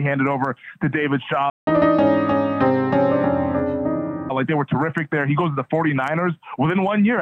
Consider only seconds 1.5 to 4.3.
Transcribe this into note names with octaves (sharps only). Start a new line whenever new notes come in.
E3 D#4
D4
D#4
G#2 C#4
G#2 C#4
C3 C4
F3 C#4
D4
F2 C#4
C#3 D4
E3 D#4